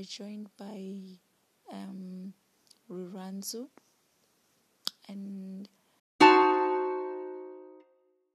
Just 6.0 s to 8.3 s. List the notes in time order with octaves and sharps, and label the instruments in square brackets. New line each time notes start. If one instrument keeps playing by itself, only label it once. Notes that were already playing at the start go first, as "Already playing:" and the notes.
[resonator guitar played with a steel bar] D#4 F#4 C5 A5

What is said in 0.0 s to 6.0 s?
are joined by um, Ruranzu, and